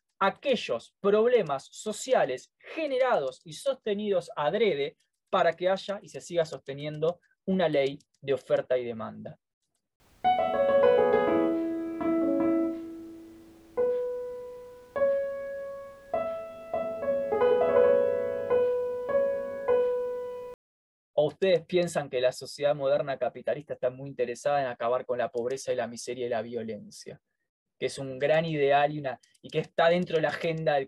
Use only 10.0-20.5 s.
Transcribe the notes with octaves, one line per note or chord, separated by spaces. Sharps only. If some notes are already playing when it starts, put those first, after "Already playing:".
F#5
E5
C#5
C#5
B4
G#4
G#4
E4
E4
C#4
E4
B4
C#5
E5
E5
C#5
G#4
B4
G#4
E5
C#5
B4
C#5
B4
C#5
B4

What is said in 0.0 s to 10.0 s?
aquellos problemas sociales generados y sostenidos adrede para que haya y se siga sosteniendo una ley de oferta y demanda.